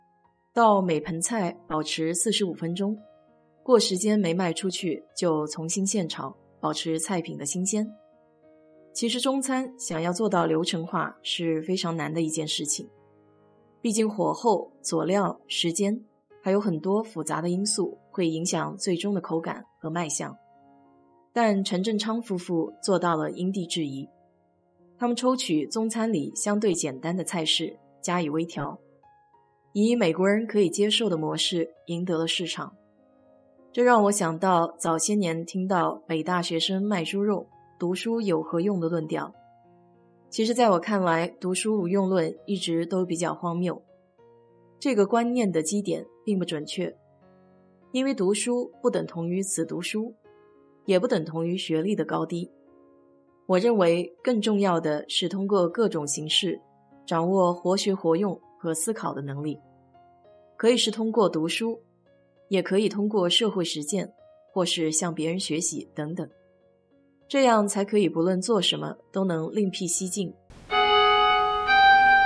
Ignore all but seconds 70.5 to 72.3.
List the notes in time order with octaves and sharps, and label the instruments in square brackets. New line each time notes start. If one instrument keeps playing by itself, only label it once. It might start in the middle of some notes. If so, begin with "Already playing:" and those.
[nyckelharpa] G#4 F#5
G5